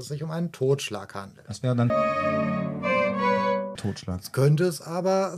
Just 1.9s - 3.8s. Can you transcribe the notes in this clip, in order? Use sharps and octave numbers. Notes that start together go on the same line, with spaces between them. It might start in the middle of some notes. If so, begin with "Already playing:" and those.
Already playing: D2 C#3 A#3 C#5 D#5
F#2 D3 F#3 A3
B2 G3 A#3 C5 D5
B4 C#5